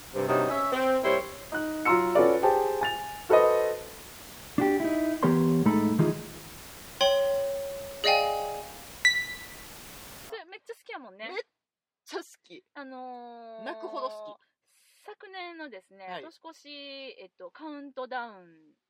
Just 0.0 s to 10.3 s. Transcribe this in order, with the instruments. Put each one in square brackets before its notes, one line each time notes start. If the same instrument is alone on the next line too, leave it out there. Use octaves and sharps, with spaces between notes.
[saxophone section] G2 C3
G2 C3 F#3 D#4
C#4 E5
C4
A#2 G3 E4 C5 C#5
[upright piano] D#4 F#6
F#3 F4 A#5 C6 E6 C#7
C#4 F4 F#4 A4 B4 D5
G4 G#4 C5 G5 A5
G#5 A6 F7
F#4 A4 B4 C5 D#5
[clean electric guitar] D4 F#4 G4
D#4 E4
E3 B3 G4 A#4 C#5 C6
A2 G#3 D#4 A4 B5
D#3 E3 G#3 D#4 F4 G#4
[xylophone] C#5 G5 C6 F#7
G#4 D5 D#5 F5 G5 G#5
[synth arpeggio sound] B6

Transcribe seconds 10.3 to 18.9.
それめっちゃ好きやもんねめっちゃ好き。あのー泣くほど好昨年のですね、はい。年越し、えっと、カウントダウン